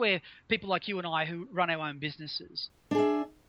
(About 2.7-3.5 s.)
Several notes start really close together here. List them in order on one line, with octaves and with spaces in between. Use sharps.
D4 G#4 E5